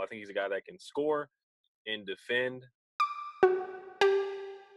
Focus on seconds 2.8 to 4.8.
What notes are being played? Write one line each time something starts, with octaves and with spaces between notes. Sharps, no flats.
D6
F#4
G4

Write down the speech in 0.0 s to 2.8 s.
I think he's a guy that can score and defend.